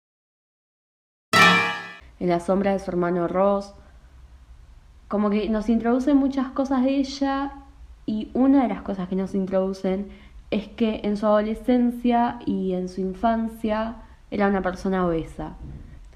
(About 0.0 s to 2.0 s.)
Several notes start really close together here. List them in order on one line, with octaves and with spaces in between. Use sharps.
E5 A#5 D5 G#5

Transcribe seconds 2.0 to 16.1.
en la sombra de su hermano Ross como que nos introducen muchas cosas de ella y una de las cosas que nos introducen es que en su adolescencia y en su infancia era una persona obesa.